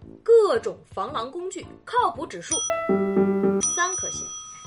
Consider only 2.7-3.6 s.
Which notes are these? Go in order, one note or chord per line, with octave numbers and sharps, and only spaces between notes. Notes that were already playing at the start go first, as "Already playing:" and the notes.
Already playing: E5
G3
G3
G3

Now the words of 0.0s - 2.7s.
各种防狼工具，靠谱指数